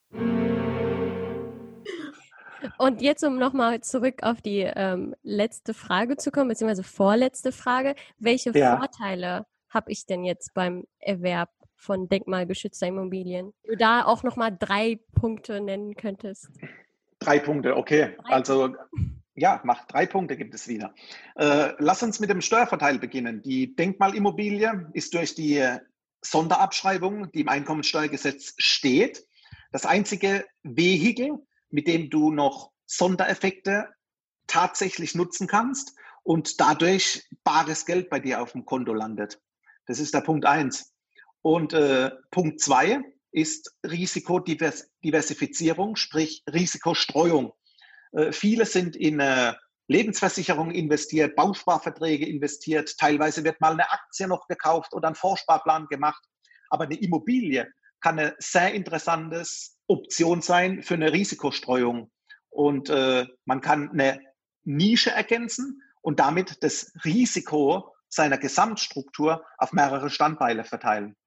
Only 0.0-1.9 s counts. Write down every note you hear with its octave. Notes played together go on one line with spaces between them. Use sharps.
F#2 C3 A3 A#3